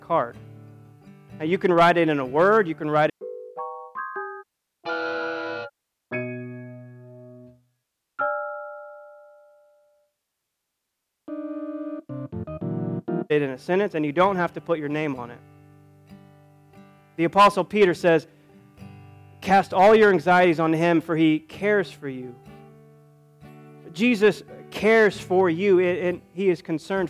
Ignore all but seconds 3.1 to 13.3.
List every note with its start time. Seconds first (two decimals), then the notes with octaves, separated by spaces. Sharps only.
3.21 G4 A4 B4
3.56 B4 D#5 G5 A#5 C#6
3.95 C6 C#6 D#6 G6 G#6
4.15 G4 G#5 D#6 G6 G#6
4.86 E4 B4 D5 F5 G#5 F6
6.11 B2 D#5 G#6 C#7 D#7
8.19 D5 G#5 E6 F6
11.28 D4 D#4
12.09 C3 D4
12.32 F2 A2
12.47 D#2 D#5
12.61 A#2 D3 E3 F#3
13.08 E3 F3 G3 A#3 D#4 F4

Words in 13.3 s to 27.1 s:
it in a sentence, and you don't have to put your name on it. The Apostle Peter says, Cast all your anxieties on him, for he cares for you. Jesus cares for you, and he is concerned